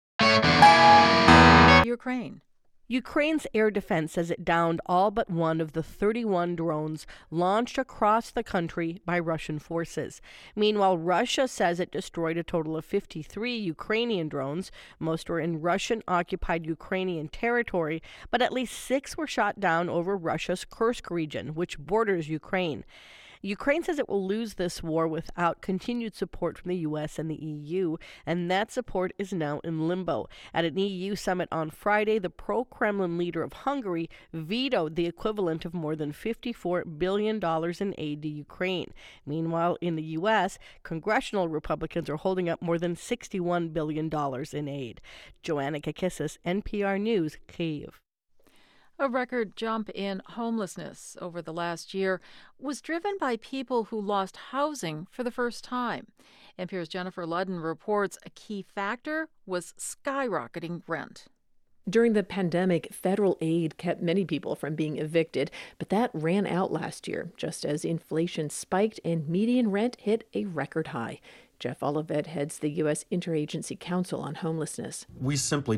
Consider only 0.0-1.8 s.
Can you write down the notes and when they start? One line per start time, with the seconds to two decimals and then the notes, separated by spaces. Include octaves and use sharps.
0.21 A3 C#5
0.44 E2 D3
0.62 A#3 E4 G#5
1.28 E2
1.69 C#5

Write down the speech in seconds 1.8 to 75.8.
Ukraine. Ukraine's air defense says it downed all but one of the 31 drones launched across the country by Russian forces. Meanwhile, Russia says it destroyed a total of 53 Ukrainian drones. Most were in Russian occupied Ukrainian territory, but at least six were shot down over Russia's Kursk region, which borders Ukraine. Ukraine says it will lose this war without continued support from the U.S. and the EU, and that support is now in limbo. At an EU summit on Friday, the pro Kremlin leader of Hungary vetoed the equivalent of more than $54 billion in aid to Ukraine. Meanwhile, in the U.S., congressional Republicans are holding up more than $61 billion in aid. Joanna Kakissis, NPR News, Kiev. A record jump in homelessness over the last year was driven by people who lost housing for the first time. NPR's Jennifer Ludden reports a key factor was skyrocketing rent. During the pandemic, federal aid kept many people from being evicted, but that ran out last year, just as inflation spiked and median rent hit a record high. Jeff Olivet heads the U.S. Interagency Council on Homelessness. We simply